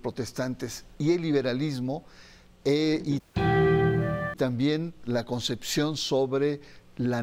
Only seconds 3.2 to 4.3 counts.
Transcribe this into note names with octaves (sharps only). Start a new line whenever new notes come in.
D#1 E3 G4
D5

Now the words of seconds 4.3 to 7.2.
también la concepción sobre la